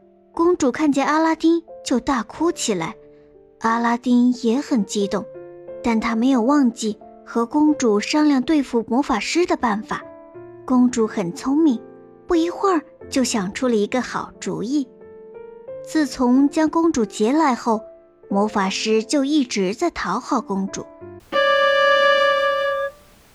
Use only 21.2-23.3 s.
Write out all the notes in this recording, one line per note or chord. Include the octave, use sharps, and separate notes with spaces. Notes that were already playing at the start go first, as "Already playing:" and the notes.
C#5 D5 D6